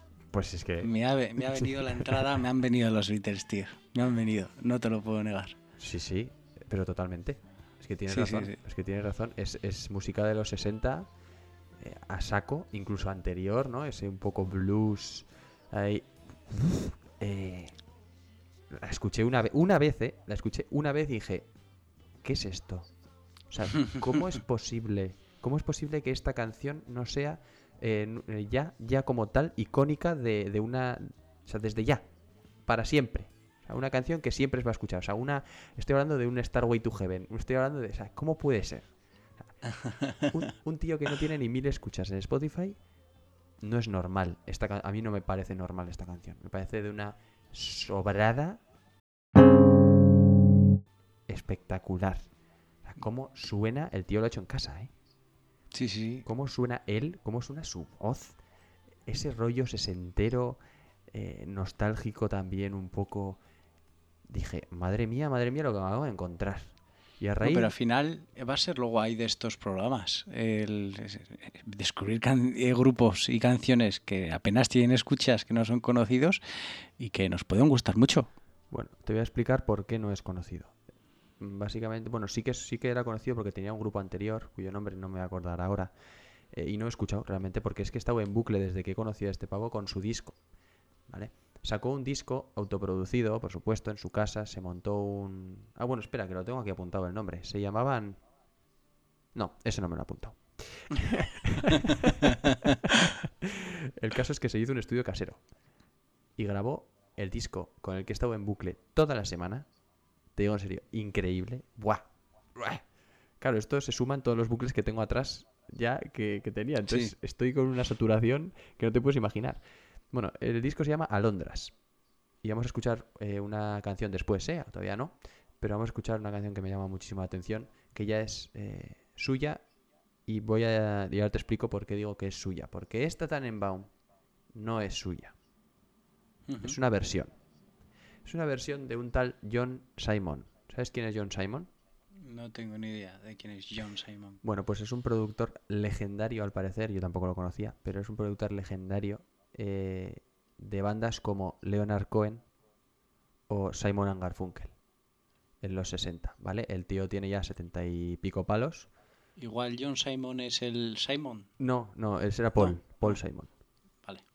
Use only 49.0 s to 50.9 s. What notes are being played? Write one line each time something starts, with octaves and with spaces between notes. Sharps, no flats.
G2 C#3 C4